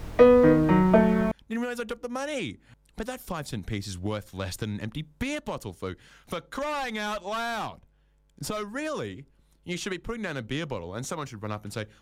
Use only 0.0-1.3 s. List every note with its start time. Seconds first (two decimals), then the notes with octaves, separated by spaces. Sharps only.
0.19 B3
0.43 D#3
0.69 F#3
0.93 A3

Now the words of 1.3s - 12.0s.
Didn't realize I dropped the money. But that five cent piece is worth less than an empty beer bottle for, for crying out loud. So really, you should be putting down a beer bottle and someone should run up and say,